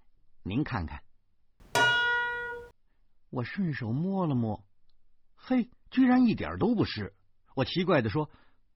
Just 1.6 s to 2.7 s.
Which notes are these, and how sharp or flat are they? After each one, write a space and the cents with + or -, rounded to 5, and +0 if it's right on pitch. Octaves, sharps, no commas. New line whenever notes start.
B4 -45